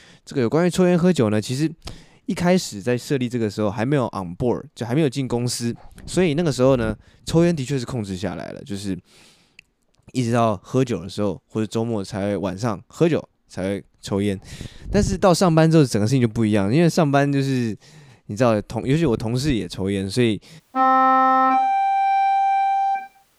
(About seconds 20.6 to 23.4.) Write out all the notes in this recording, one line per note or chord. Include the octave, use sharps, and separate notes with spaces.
C4
G5